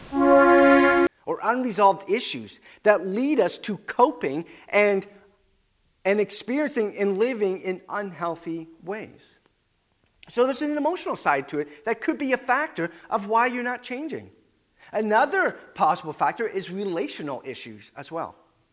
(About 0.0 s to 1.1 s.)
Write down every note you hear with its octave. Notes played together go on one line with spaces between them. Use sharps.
C#4 F4